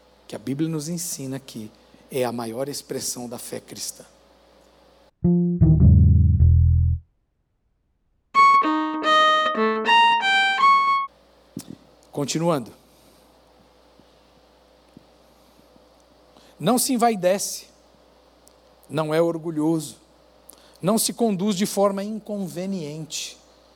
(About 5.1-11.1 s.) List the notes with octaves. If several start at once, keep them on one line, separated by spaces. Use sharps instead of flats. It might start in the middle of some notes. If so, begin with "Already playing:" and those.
F3
D1 D#3 E3
E2 G#2 C#3 F#3
E1
C#6
D#4
D#5
A3
A#5
G5
C#6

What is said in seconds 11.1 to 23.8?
Continuando. Não se envaidece, não é orgulhoso, não se conduz de forma inconveniente,